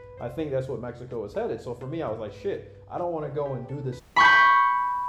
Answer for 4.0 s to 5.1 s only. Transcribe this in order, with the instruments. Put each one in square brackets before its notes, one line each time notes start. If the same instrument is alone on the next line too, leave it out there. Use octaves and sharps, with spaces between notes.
[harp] B5 C#6 G6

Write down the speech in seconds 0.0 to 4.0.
I think that's what Mexico is headed. So for me, I was like, shit, I don't want to go and do this